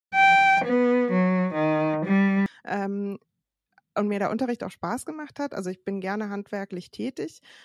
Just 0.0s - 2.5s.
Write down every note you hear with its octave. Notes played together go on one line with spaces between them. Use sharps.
G5
B3
F#3
D#3
G3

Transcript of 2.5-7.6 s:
ähm, und mir der Unterricht auch Spaß gemacht hat. Also ich bin gerne handwerklich tätig,